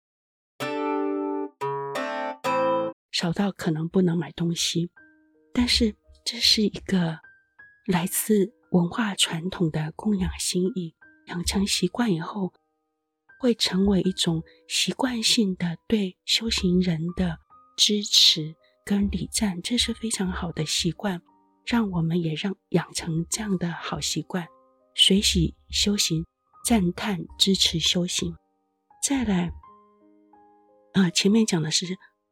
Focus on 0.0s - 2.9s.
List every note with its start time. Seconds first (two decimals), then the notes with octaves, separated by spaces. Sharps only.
0.60 D4 G4 A4
1.61 C#3
1.95 A3 C4 D4
2.44 A2 E3 C4 C5